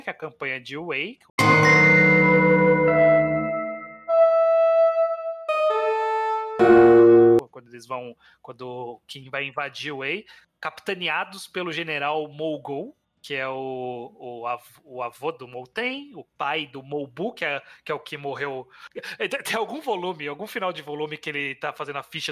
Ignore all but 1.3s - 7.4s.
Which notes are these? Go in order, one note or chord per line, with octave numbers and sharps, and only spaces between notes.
D2 D#3 F#5 C6
F#3 B4 A#6 C7
E5
E5
D#5
A4
A#2 F#4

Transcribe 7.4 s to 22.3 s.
quando eles vão. Quando o King vai invadir Wei, capitaneados pelo general Mogul, que é o, o, av- o avô do Molten, o pai do Mobu, que é, que é o que morreu. É, Tem algum volume, algum final de volume que ele tá fazendo a ficha